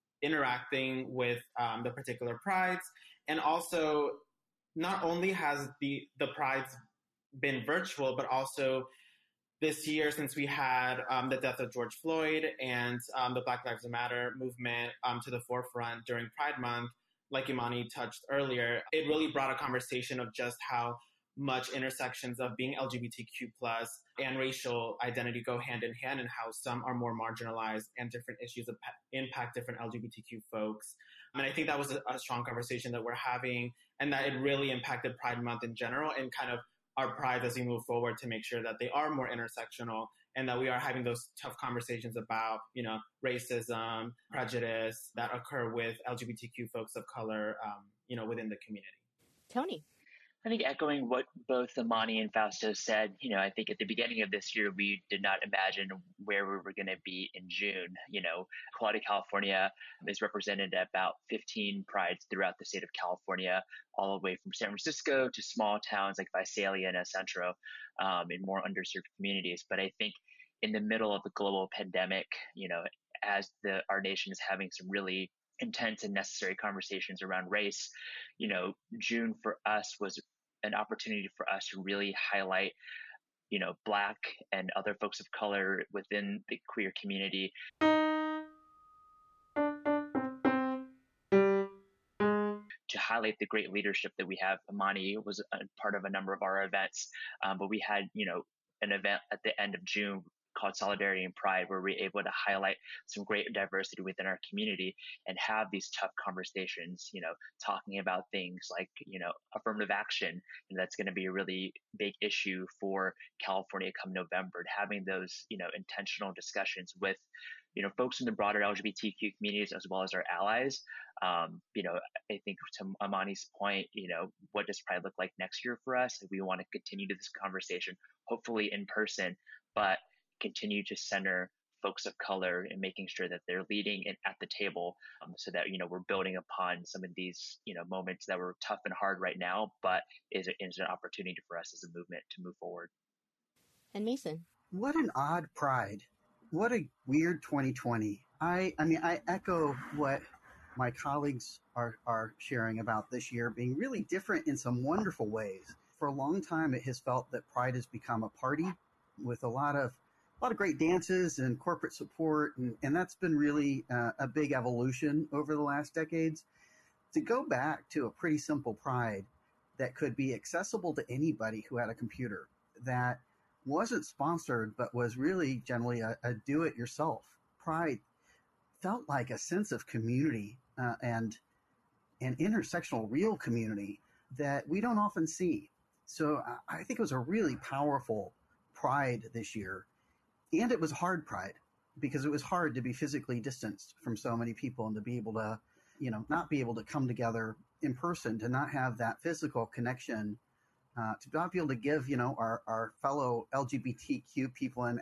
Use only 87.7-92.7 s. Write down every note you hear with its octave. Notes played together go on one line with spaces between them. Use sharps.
D#4
D4
D4
C4
C4
G3
G#3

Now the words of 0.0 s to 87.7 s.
interacting with um, the particular prides, and also not only has the the prides been virtual, but also this year, since we had um, the death of George Floyd and um, the Black Lives Matter movement um, to the forefront during Pride Month, like Imani touched earlier, it really brought a conversation of just how much intersections of being LGBTQ plus and racial identity go hand in hand and how some are more marginalized and different issues impact different LGBTQ folks. And I think that was a, a strong conversation that we're having and that it really impacted Pride Month in general and kind of our pride as we move forward to make sure that they are more intersectional and that we are having those tough conversations about, you know, racism, prejudice that occur with LGBTQ folks of color, um, you know, within the community. Tony. I think echoing what both Imani and Fausto said, you know, I think at the beginning of this year, we did not imagine where we were going to be in June. You know, Equality California is represented at about 15 prides throughout the state of California, all the way from San Francisco to small towns like Visalia and Centro um, in more underserved communities. But I think in the middle of the global pandemic, you know, as the our nation is having some really intense and necessary conversations around race, you know, June for us was an opportunity for us to really highlight you know black and other folks of color within the queer community